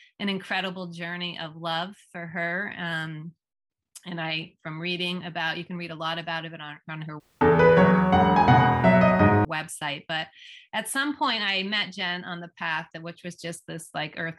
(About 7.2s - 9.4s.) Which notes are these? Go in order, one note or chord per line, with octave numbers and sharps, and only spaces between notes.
E2 A4
B4
F#3 C#5
E1 F#5
G#5
B2 F#5
F#3 E5
D#5
G#2 D#5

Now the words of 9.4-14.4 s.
website but at some point i met jen on the path which was just this like earth